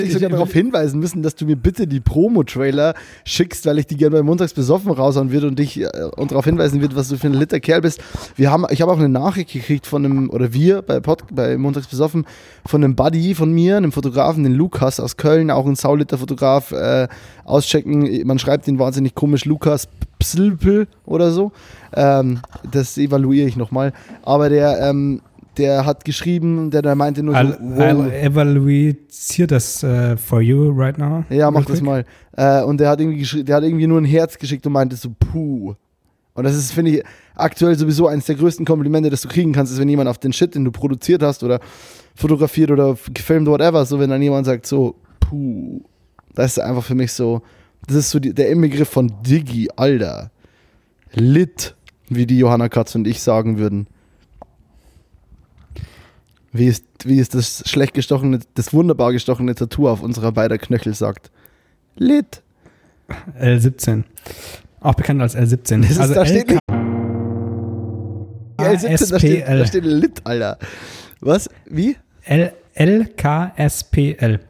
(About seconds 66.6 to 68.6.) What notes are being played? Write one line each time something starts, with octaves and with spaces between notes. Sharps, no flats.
G2 A#2 A#3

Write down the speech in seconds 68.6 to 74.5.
L17, da steht, da steht Lit, Alter. Was? Wie? L LKSPL.